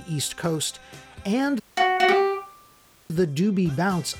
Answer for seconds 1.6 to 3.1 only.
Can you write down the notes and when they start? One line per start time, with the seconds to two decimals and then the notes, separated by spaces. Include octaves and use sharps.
1.77 F#4
2.00 F#4
2.08 G4